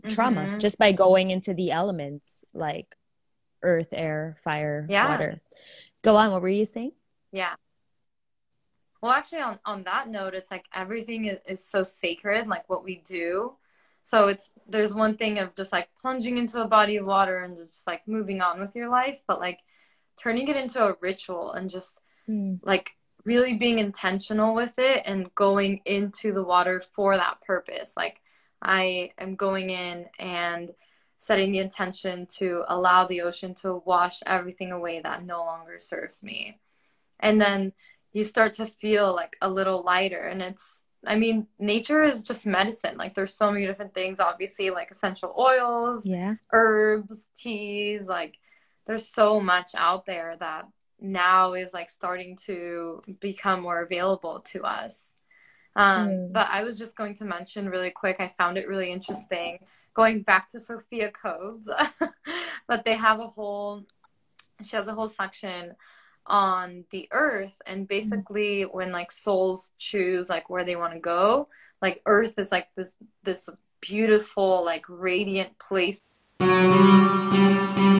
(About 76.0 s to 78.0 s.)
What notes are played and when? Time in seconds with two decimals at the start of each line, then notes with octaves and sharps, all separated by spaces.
76.41 F#3
76.71 G3
77.32 G3
77.77 G3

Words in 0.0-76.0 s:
trauma hmm just by going into the elements like earth, air, fire, Yeah, water. Go on. What were you saying? yeah. Well, actually, on on that note, it's like everything is, is so sacred, like what we do. So it's there's one thing of just like plunging into a body of water and just like moving on with your life, but like turning it into a ritual and just Mm, like really being intentional with it and going into the water for that purpose. Like I am going in and setting the intention to allow the ocean to wash everything away that no longer serves me. And then you start to feel like a little lighter and it's I mean, nature is just medicine. Like there's so many different things, obviously, like essential oils, yeah. herbs, teas, like there's so much out there that now is like starting to become more available to us. Um, Mm, but I was just going to mention really quick, I found it really interesting going back to Sophia Codes, but they have a whole, she has a whole section on the earth and mm, basically when like souls choose like where they want to go, like earth is like this this beautiful like radiant place